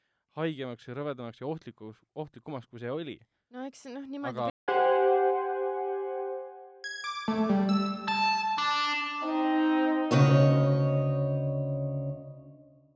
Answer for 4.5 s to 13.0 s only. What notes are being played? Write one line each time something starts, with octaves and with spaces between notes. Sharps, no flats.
G4 C5 F#5 G#5
G#6
D6
A3
G3
E6
A5
D4
C4 D#4
D2 C#3 C#5 D#5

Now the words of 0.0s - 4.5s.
haigemaks ja rõvedamaks ja ohtlikuks, ohtlikumaks, kui see oli no eks noh, niimoodi aga...